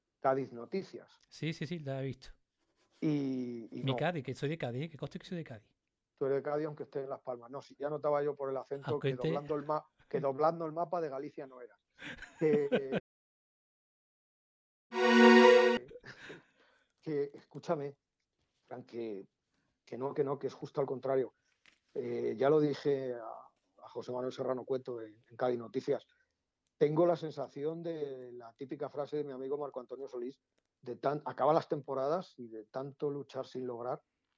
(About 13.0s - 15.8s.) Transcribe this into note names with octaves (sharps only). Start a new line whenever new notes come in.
A#3 F#4 B4 A#5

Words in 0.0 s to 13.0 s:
Cádiz Noticias. Sí, sí, sí, la he visto. Y, Mi Cádiz, que soy de Cádiz, ¿eh? que coste que soy de Cádiz. Tú eres de Cádiz aunque esté en Las Palmas. No, si ya notaba yo por el acento que, doblando el que doblando el mapa de Galicia no era.